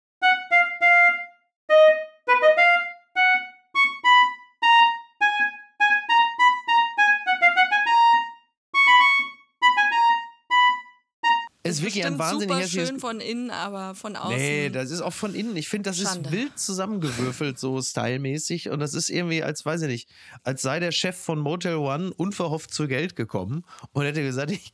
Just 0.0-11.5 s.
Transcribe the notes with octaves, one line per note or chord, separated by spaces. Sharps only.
F#5
F5
F5
D#5
B4
D#5
F5
F#5
C#6
B5
A#5
G#5
G#5
A#5
B5
A#5
G#5
F#5
F5
F#5
G#5
A#5
C#6
B5
C#6
B5
G#5
A#5
B5
A#5